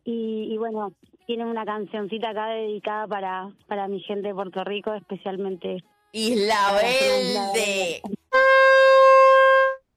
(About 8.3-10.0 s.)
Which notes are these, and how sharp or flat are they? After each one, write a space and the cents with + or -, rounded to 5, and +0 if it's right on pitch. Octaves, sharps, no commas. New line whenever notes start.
C5 +30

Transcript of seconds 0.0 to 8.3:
y, y bueno, tiene una cancioncita acá dedicada para para mi gente de Puerto Rico, especialmente Isla Verde.